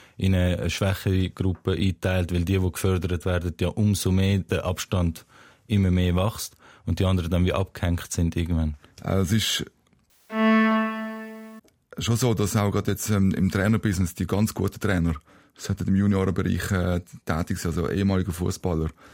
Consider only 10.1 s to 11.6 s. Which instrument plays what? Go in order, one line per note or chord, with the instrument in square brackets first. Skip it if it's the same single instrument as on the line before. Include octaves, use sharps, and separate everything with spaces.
[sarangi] A3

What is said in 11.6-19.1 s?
schon so, dass auch gerade jetzt ähm, im Trainerbusiness die ganz guten Trainer hat im Juniorenbereich äh, tätig sind, also ehemalige Fußballer,